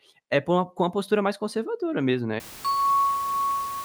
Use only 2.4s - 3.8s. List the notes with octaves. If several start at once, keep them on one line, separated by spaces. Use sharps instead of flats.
C#6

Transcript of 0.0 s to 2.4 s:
é com uma postura mais conservadora mesmo, né?